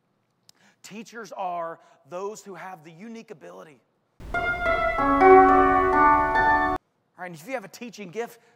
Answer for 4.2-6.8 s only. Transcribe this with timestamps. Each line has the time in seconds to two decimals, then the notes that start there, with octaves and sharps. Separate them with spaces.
4.34 F5
4.66 E5
4.98 C#4
5.21 F#4
5.48 D5
5.93 D4
6.35 A5